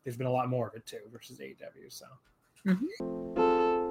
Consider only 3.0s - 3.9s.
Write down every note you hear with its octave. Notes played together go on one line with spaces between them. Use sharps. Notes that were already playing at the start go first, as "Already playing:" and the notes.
Already playing: F3 A3 C4
C4 F4 G#4 A4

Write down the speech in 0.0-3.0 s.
There's been a lot more of it too versus AEW. So mm-hmm.